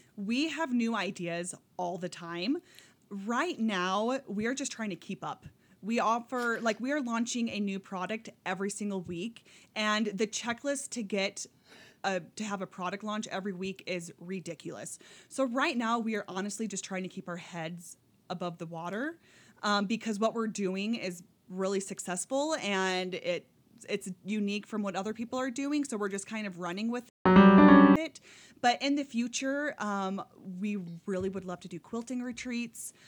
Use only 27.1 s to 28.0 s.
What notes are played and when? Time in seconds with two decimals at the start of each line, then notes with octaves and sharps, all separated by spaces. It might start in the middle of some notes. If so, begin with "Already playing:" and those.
27.25 F#3
27.36 G3
27.58 D4
27.68 C#4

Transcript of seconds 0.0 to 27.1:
we have new ideas all the time. Right now, we are just trying to keep up. We offer, like, we are launching a new product every single week, and the checklist to get a, to have a product launch every week is ridiculous. So, right now, we are honestly just trying to keep our heads above the water um, because what we're doing is really successful and it it's unique from what other people are doing so we're just kind of running with